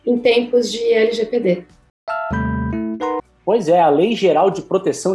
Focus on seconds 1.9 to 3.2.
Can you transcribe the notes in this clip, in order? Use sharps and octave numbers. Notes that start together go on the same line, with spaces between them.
E5 F5 A5 E6 F6
D#2 C3 G3 A3 B5 G6
A3 E4
D#4 A#4 B4 F#5 A#5 C6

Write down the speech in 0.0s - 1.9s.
em tempos de LGPD.